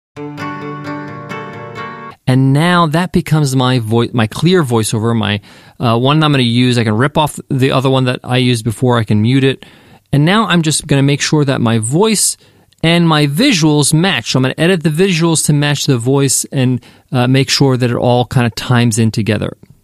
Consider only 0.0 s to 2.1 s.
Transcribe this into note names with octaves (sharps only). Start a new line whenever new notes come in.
D3
G3 D4 F#4
D3
G3 D4 F#4
A#2
G3 A#3 F#4 A4
A#2
G3 A#3 F#4 A4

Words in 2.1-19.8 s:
and now that becomes my voice, my clear voiceover, my uh, one I'm going to use. I can rip off the other one that I used before. I can mute it, and now I'm just going to make sure that my voice and my visuals match. So I'm going to edit the visuals to match the voice and uh, make sure that it all kind of times in together.